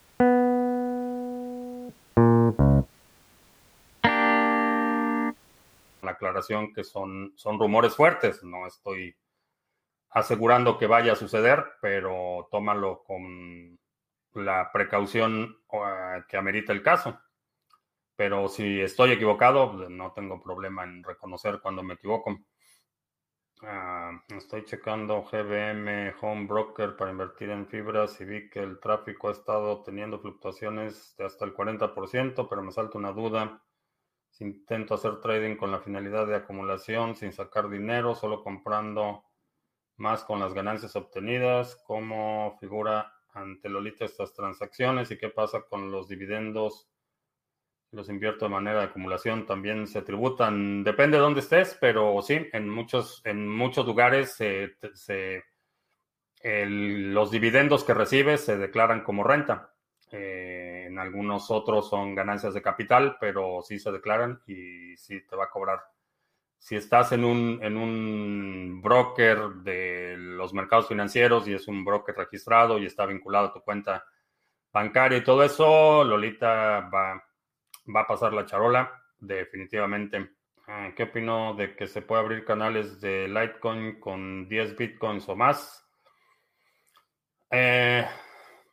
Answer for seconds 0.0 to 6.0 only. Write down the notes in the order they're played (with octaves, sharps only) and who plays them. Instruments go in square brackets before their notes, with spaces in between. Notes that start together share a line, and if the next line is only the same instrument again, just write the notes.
[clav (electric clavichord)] B3
A#2
C#2
[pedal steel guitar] A#3 D4 G4